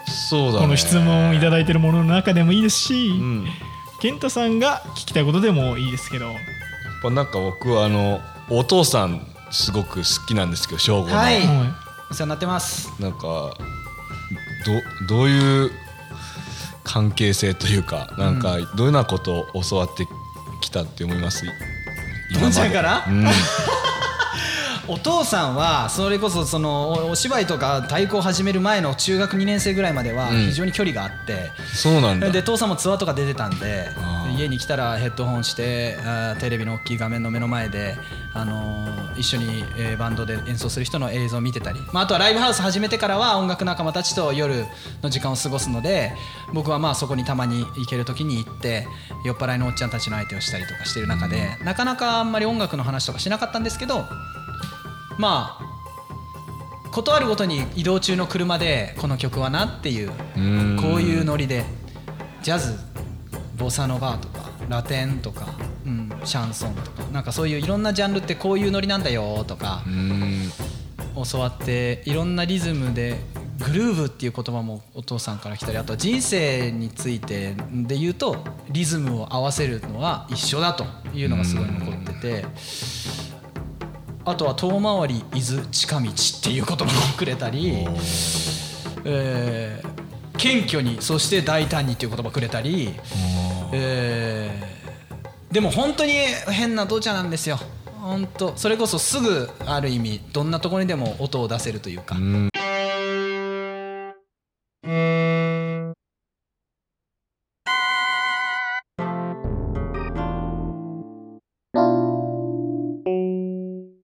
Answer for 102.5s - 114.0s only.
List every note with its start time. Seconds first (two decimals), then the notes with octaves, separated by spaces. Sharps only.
102.56 G4 D5
104.87 E3
107.67 F#5 B5 C6
108.99 C3 F3 A3 A4
109.44 E1 D2 G#2
109.75 C#3
109.94 G4 A#5 D6 D#6
110.15 A2 E3 D4 F4
111.74 B2 D4 E4 F4
113.06 F#3